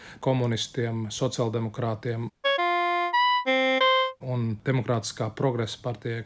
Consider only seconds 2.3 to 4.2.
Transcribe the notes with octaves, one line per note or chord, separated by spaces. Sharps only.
C#5
F4
B5
C4
C5